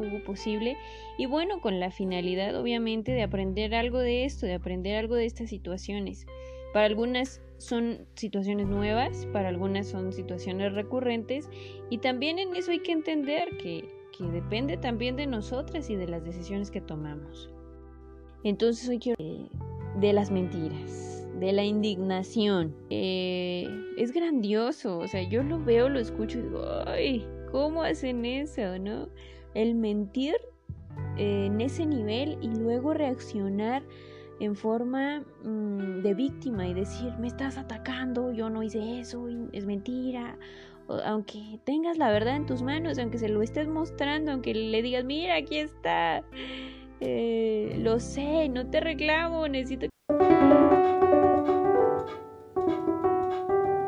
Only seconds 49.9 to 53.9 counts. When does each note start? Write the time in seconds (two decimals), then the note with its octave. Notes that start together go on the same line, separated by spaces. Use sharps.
50.09 D4
50.20 F#4
50.30 E4
50.41 C#4
50.51 D4
50.61 E4
50.71 F#4
51.02 F#4
51.12 D4
51.23 F#4
51.33 D4
51.48 F#4
51.64 G4
51.75 B4
51.80 A4
52.56 F#4
52.67 E4
52.87 E4
53.04 F#4
53.49 G4
53.65 G4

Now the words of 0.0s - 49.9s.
jugo posible y bueno, con la finalidad obviamente de aprender algo de esto, de aprender algo de estas situaciones. Para algunas son situaciones nuevas, para algunas son situaciones recurrentes y también en eso hay que entender que, que depende también de nosotras y de las decisiones que tomamos. Entonces hoy quiero de las mentiras de la indignación. Eh, es grandioso, o sea, yo lo veo, lo escucho y digo, ay, ¿cómo hacen eso, no? El mentir en ese nivel y luego reaccionar en forma mm, de víctima y decir, me estás atacando, yo no hice eso, es mentira. aunque tengas la verdad en tus manos, aunque se lo estés mostrando, aunque le digas, mira, aquí está, eh, lo sé, no te reclamo, necesito